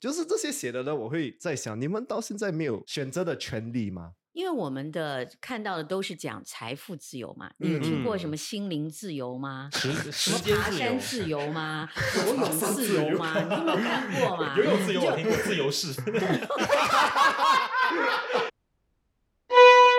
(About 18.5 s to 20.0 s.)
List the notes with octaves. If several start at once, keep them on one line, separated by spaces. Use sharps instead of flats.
B4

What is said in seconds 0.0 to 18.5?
就是这些写的人，我会在想，你们到现在没有选择的权利吗？因为我们的看到的都是讲财富自由嘛，你有听过什么心灵自由吗？时什么爬山自由吗？游泳自由吗？你有没有看过 吗？游泳自由我听过，自由式。